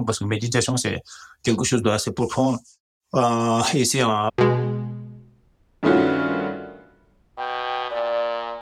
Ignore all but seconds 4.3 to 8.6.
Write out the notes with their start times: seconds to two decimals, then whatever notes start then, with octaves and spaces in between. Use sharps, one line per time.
4.38 B2 G#3
5.83 G2 D#3 A3 C#4 F4 F#4
7.38 B2 G5
7.91 A#2 D5